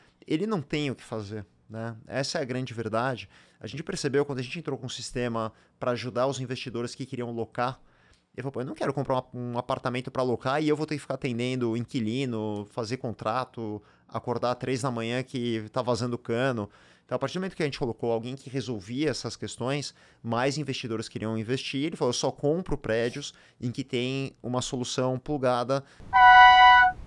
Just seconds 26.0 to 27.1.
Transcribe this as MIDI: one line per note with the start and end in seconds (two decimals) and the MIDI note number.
26.14 26.85 78
26.14 26.85 83